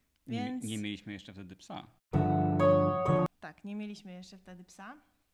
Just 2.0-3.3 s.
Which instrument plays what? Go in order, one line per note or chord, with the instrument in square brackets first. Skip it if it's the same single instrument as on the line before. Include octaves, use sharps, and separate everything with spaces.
[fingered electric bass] G2 D3 F3 [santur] E5 F#5
[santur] C#5 D#5
[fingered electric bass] D3 F3 [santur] C#5 D#5